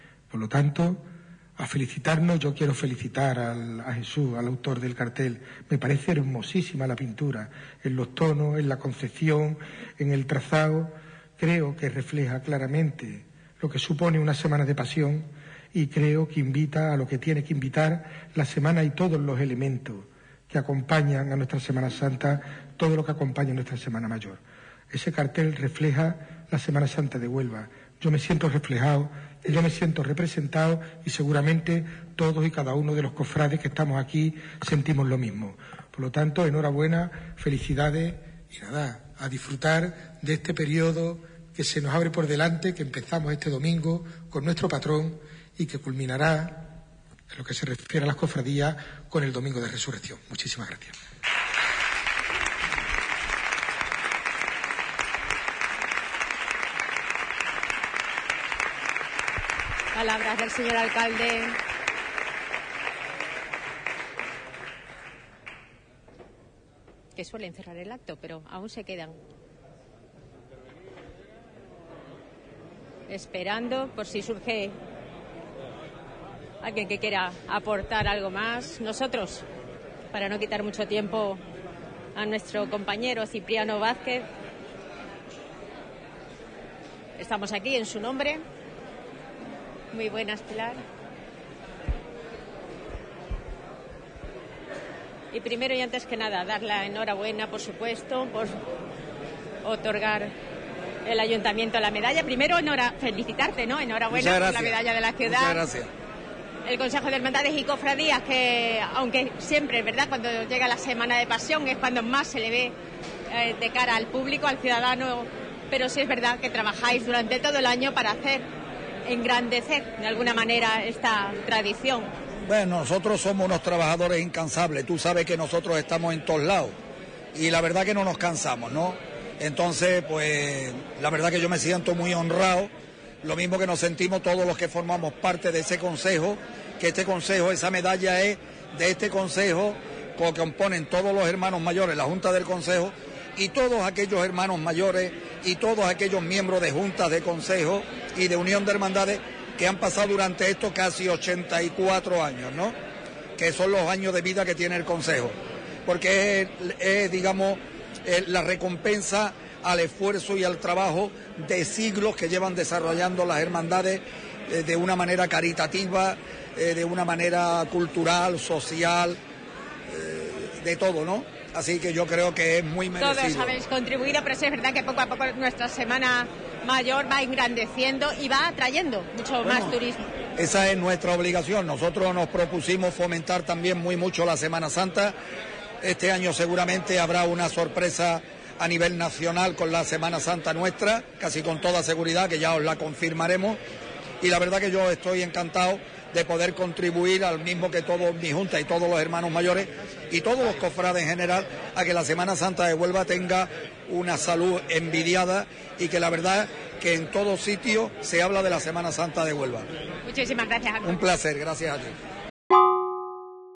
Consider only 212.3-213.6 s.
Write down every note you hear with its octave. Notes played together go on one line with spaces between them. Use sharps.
F#4 F#5 G#5 C6 D6 D#6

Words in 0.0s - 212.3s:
Por lo tanto, a felicitarnos, yo quiero felicitar a Jesús, al autor del cartel. Me parece hermosísima la pintura, en los tonos, en la concepción, en el trazado. Creo que refleja claramente lo que supone una semana de pasión y creo que invita a lo que tiene que invitar la semana y todos los elementos que acompañan a nuestra Semana Santa, todo lo que acompaña a nuestra Semana Mayor. Ese cartel refleja la Semana Santa de Huelva. Yo me siento reflejado, yo me siento representado y seguramente todos y cada uno de los cofrades que estamos aquí sentimos lo mismo. Por lo tanto, enhorabuena, felicidades y nada, a disfrutar de este periodo que se nos abre por delante, que empezamos este domingo con nuestro patrón y que culminará en lo que se refiere a las cofradías con el domingo de resurrección. Muchísimas gracias. Palabras del señor alcalde. Que suelen cerrar el acto, pero aún se quedan. Esperando por si surge alguien que quiera aportar algo más. Nosotros, para no quitar mucho tiempo a nuestro compañero Cipriano Vázquez, estamos aquí en su nombre muy buenas, Pilar. Y primero y antes que nada, dar la enhorabuena, por supuesto, por otorgar el ayuntamiento la medalla. Primero, felicitarte, ¿no? Enhorabuena por la medalla de la ciudad. Muchas gracias. El Consejo de Hermandades y Cofradías, que aunque siempre, ¿verdad? Cuando llega la Semana de Pasión es cuando más se le ve eh, de cara al público, al ciudadano, pero sí es verdad que trabajáis durante todo el año para hacer engrandecer de alguna manera esta tradición. Bueno, nosotros somos unos trabajadores incansables, tú sabes que nosotros estamos en todos lados y la verdad que no nos cansamos, ¿no? Entonces, pues la verdad que yo me siento muy honrado, lo mismo que nos sentimos todos los que formamos parte de ese consejo, que este consejo, esa medalla es de este consejo, que componen todos los hermanos mayores, la Junta del Consejo, y todos aquellos hermanos mayores y todos aquellos miembros de juntas de consejo y de unión de hermandades que han pasado durante estos casi 84 años, ¿no? Que son los años de vida que tiene el consejo. Porque es, digamos, la recompensa al esfuerzo y al trabajo de siglos que llevan desarrollando las hermandades eh, de una manera caritativa, eh, de una manera cultural, social, eh, de todo, ¿no? Así que yo creo que es muy merecido. Todos habéis contribuido, pero sí es verdad que poco a poco nuestra semana mayor va engrandeciendo y va atrayendo mucho más turismo. Esa es nuestra obligación. Nosotros nos propusimos fomentar también muy mucho la Semana Santa. Este año seguramente habrá una sorpresa a nivel nacional con la Semana Santa nuestra, casi con toda seguridad, que ya os la confirmaremos. Y la verdad que yo estoy encantado de poder contribuir al mismo que todos mi junta y todos los hermanos mayores y todos los cofrades en general a que la Semana Santa de Huelva tenga una salud envidiada y que la verdad que en todo sitio se habla de la Semana Santa de Huelva. Muchísimas gracias. Un placer, gracias a ti.